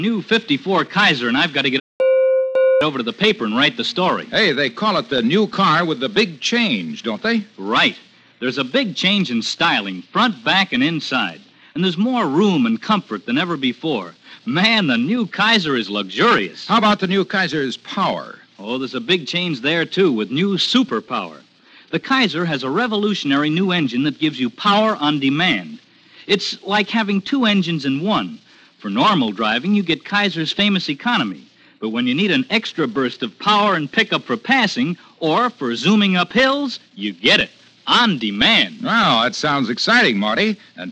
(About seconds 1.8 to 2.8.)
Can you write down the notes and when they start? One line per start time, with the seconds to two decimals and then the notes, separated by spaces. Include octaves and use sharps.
2.00 C5
2.55 C5